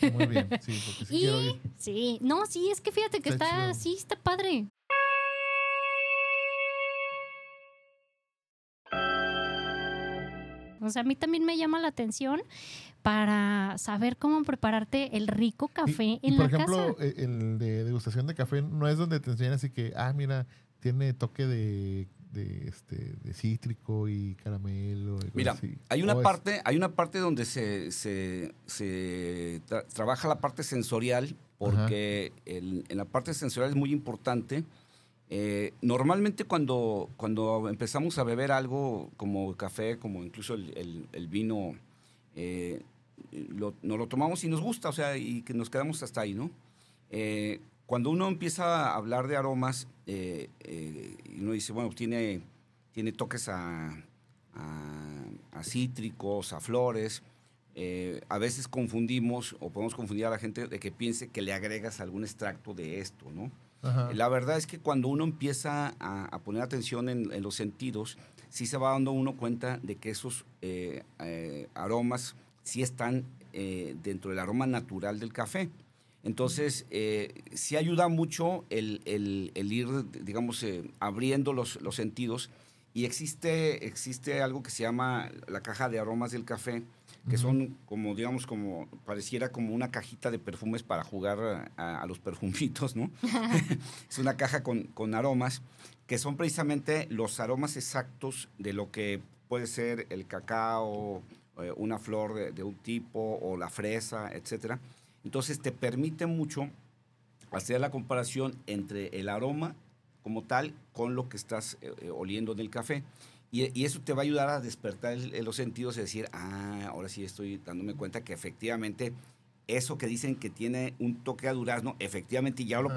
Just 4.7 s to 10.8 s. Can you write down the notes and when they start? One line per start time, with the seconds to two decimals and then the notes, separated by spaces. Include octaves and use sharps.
4.90 C#5 C#6 G#6 E7
8.92 B1 C#3 F#3 E5 G5 G6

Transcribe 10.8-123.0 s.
O sea, a mí también me llama la atención para saber cómo prepararte el rico café Y- en por la ejemplo, casa. eh, el de degustación de café no es donde te enseñan así que, ah, mira, tiene toque de, de, este, de cítrico y caramelo. y Mira, así. hay una O es- parte, hay una parte donde se, se- se tra- trabaja la parte sensorial, porque el- en la parte sensorial es muy importante. Eh, normalmente cuando, cuando empezamos a beber algo como café, como incluso el, el- el vino, eh, lo, nos lo tomamos y nos gusta, o sea, y que nos quedamos hasta ahí, ¿no? Eh, cuando uno empieza a hablar de aromas, eh, eh, uno dice, bueno, tiene, tiene toques a, a- a cítricos, a flores, eh, a veces confundimos o podemos confundir a la gente de que piense que le agregas algún extracto de esto, ¿no? Ajá. La verdad es que cuando uno empieza a, a poner atención en, en los sentidos, sí se va dando uno cuenta de que esos eh, eh, aromas sí están dentro del aroma natural del café. Entonces, eh, sí ayuda mucho el, el- el ir, digamos, eh, abriendo los, los sentidos. Y existe, existe algo que se llama la caja de aromas del café, que son como, digamos, como, pareciera como una cajita de perfumes para jugar a, a los perfumitos, ¿no? es una caja con, con aromas, que son precisamente los aromas exactos de lo que puede ser el cacao, eh, una flor de, de un tipo, o la fresa, etcétera. Entonces te permite mucho hacer la comparación entre el aroma como tal con lo que estás eh, eh, oliendo en el café. Y, y eso te va a ayudar a despertar el- el- los sentidos y decir, ah, ahora sí estoy dándome cuenta que efectivamente eso que dicen que tiene un toque a durazno, efectivamente ya lo Ajá.